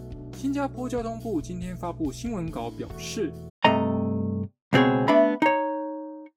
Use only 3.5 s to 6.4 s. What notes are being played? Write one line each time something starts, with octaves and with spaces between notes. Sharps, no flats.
G2 C3 A3 D#5 A#5
C#2 B2 C4 G#4 C#5
A3 B3 D4 E5 B5
D#4 C#5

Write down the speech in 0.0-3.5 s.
新加坡交通部今天发布新闻稿表示，